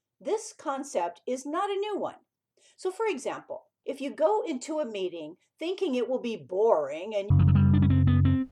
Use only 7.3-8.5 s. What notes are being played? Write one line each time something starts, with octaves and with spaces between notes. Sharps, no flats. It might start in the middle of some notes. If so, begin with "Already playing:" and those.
Already playing: F#2 C#3
F3
F#3
G3
D4
C#4
C4
B3
C4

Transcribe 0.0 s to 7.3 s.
this concept is not a new one. So, for example, if you go into a meeting thinking it will be boring and